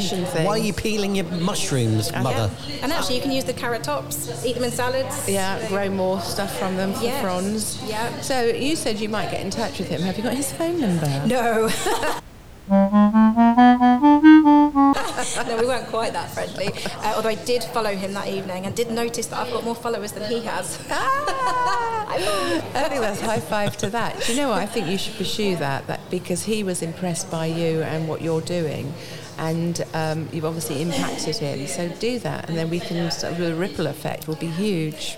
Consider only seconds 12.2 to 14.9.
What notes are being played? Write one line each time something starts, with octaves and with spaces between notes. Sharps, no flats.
G3
G#3
A3
A#3
B3
B3
D4
D#4
D4
C#4